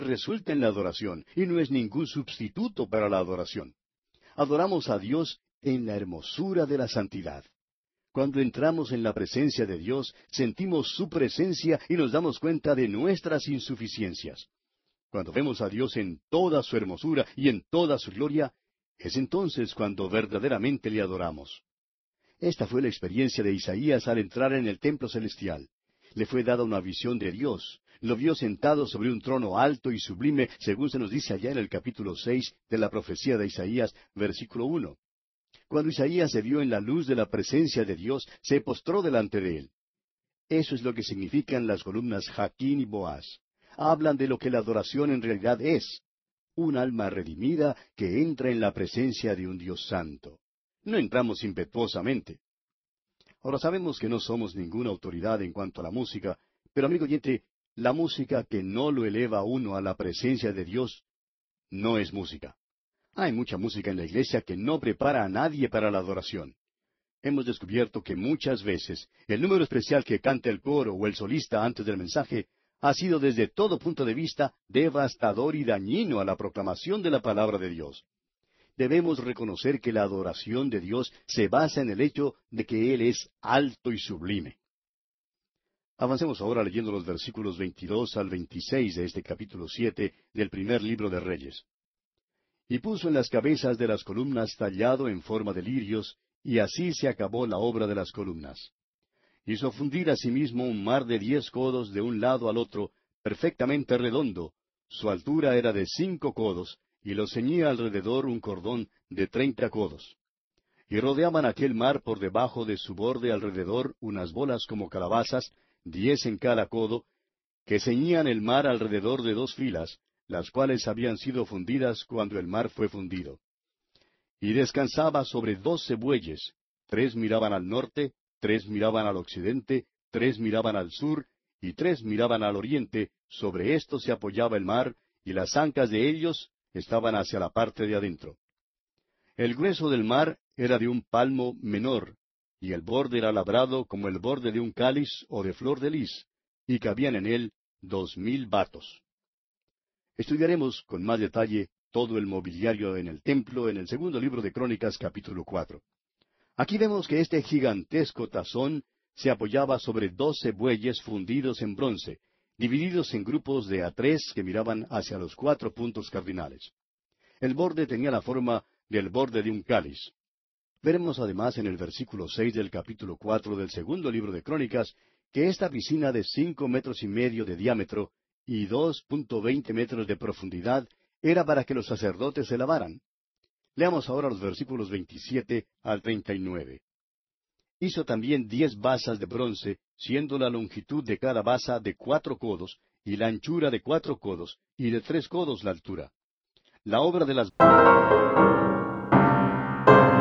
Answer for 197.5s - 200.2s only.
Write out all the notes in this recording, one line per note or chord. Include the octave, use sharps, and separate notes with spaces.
E2 E3 G3 C5 E5
A#4
C5
A#4 C#5
G#4 C5
E2 E3 G3 A#4 C#5
C#2 C3 G3
C#2 C3 G3 G#4 C5